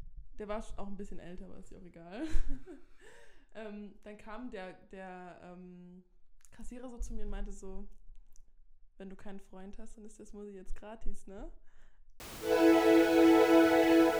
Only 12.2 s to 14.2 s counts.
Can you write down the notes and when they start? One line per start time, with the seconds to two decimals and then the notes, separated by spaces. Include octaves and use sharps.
12.40 E4 A4 B4 E5 F#5 G#5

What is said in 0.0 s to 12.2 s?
der war auch ein bisschen älter, aber ist ja auch egal. ähm, dann kam der, der ähm, Kassierer so zu mir und meinte so, wenn du keinen Freund hast, dann ist das Musik jetzt gratis, ne?